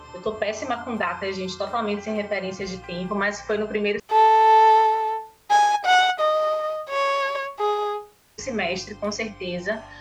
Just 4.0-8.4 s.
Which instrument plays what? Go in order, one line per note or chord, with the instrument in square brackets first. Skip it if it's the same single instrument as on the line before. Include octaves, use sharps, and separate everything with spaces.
[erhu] A4
G#5
F#5
D#5
C#5
G#4